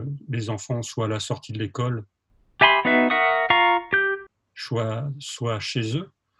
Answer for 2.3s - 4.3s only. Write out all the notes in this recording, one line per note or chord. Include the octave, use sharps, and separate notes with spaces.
G4 E5 G#5 B5 C6
B3 D#4 F#4 B4 E5
A#4 E5 F#5 C#6 D#6
F4 F5 A#5 C#6
G4 G6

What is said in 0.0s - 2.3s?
les enfants soit à la sortie de l'école,